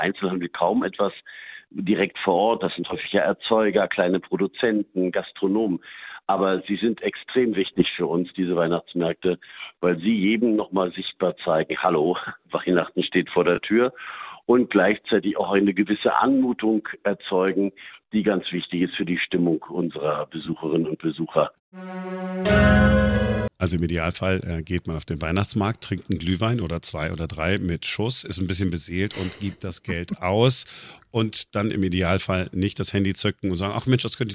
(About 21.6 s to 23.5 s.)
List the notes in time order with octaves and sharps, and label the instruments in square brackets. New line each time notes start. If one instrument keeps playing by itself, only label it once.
[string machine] F#3
[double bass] C2 F2 [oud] F#3 G#3 [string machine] C5 F#6 G#6
[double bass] A2 [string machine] B4